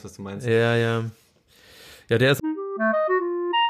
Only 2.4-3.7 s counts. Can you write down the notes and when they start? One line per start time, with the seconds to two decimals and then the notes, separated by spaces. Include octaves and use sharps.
2.43 D#4
2.57 G4
2.78 A3
2.93 D#5
3.09 F#4
3.20 F4
3.53 A#5